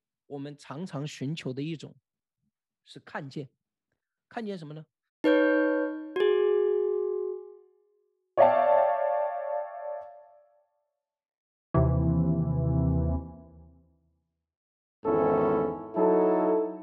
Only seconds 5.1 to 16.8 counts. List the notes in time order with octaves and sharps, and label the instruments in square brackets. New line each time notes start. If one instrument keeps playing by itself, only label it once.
[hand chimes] D#4 B4 C#5 G6
F#4 G#4
[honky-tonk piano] C#5 D5 E5 F5 G5 A5
[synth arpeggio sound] D#2 C3 E3
[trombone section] G#1 E2 G#2 C#4 E4 A4
F#3 D#4 E4 A4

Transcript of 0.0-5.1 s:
我们常常寻求的一种是看见，看见什么呢？